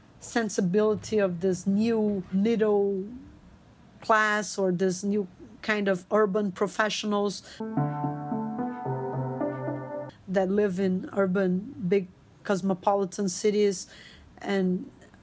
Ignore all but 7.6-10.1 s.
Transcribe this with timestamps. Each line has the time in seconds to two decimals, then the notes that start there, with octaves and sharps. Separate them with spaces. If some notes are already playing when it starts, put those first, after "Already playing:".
Already playing: A3
7.77 D3
8.04 D3
8.31 A3
8.58 B3
8.85 C3
9.13 C3
9.41 D4
9.67 D4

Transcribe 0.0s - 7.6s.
sensibility of this new middle class or this new kind of urban professionals